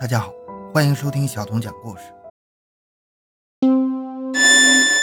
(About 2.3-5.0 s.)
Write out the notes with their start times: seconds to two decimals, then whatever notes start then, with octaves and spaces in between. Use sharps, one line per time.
3.62 C4
4.37 A6